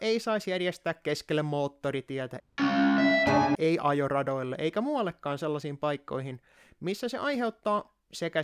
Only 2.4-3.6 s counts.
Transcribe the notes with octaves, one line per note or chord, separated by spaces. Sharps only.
G#3 C#4
E5
C#3 D4 G#5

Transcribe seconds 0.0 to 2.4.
ei saisi järjestää keskelle moottoritietä,